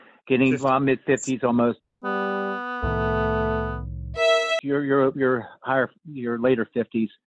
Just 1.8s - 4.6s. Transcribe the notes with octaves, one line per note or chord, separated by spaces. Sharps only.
G3 B3
C2 A2 D#3 A3
A#4 E5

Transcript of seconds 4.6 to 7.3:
You're you're you're higher, you're later 50s.